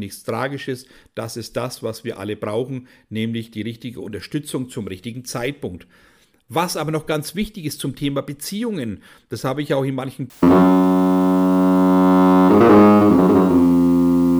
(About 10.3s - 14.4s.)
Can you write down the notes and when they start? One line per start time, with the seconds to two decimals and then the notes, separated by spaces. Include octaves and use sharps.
10.42 F2
10.50 F#2
12.50 G#2
12.60 A#2
12.69 G#2
13.01 G#2
13.10 F2
13.18 F#2
13.28 G#2
13.34 F#2
13.50 F2